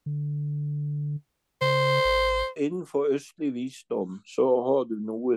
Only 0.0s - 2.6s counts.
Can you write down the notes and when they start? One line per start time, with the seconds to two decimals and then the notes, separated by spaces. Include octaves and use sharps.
0.06 D3
1.61 C#3 C5
2.05 G#1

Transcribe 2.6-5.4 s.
innenfor østlig visdom så har du noe